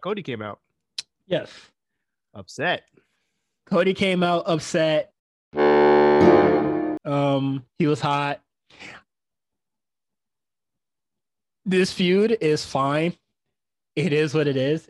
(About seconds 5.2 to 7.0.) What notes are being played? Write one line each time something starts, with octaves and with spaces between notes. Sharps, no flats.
D2
D#4 F4 D5